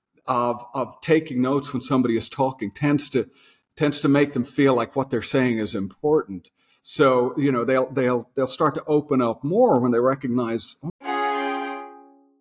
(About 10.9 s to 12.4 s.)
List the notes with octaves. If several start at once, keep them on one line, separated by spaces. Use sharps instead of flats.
C#4 F4 G#4 F#5
G5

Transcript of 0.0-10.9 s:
of, of taking notes when somebody is talking tends to, tends to make them feel like what they're saying is important. So, you know, they'll, they'll, they'll start to open up more when they recognize, oh